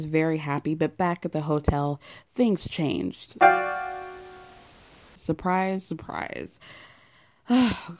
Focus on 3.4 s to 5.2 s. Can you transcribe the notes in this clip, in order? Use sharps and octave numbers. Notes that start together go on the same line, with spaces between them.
F#4 D5 F5 G5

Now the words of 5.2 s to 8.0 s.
Surprise, surprise. Oh,